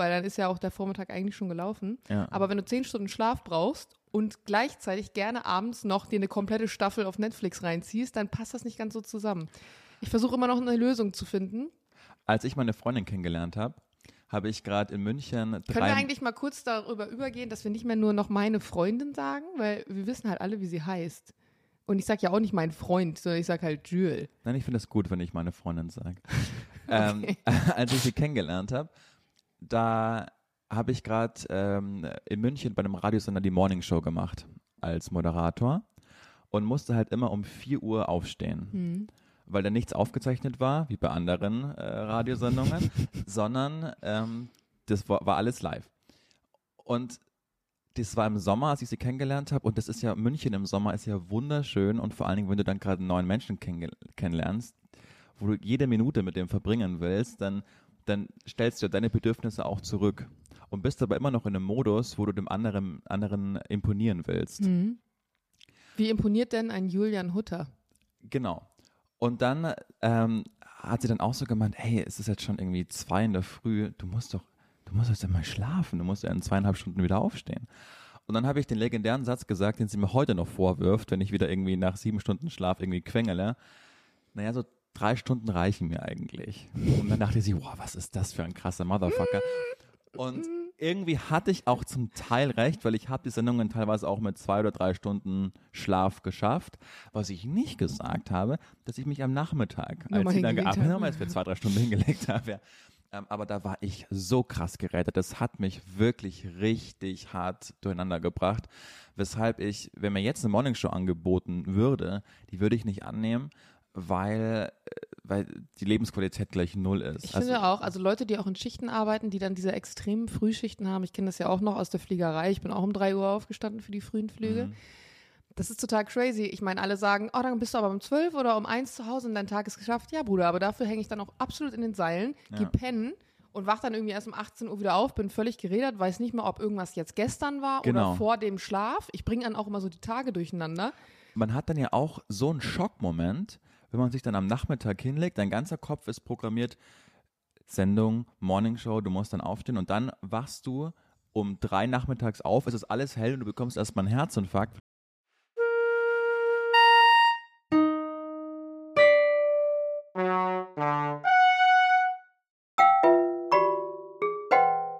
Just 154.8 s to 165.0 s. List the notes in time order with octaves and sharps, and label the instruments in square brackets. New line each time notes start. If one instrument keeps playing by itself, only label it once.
[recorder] A#4
[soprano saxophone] A#5
[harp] D#4
D5 B6 C7
[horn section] F#3
D3
F#5
[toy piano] F5 G5 E6
F4 B4 E5
F#4 G4 D5 B5 C#6
G#4
B4 C5 D#5 F#5 G5 C6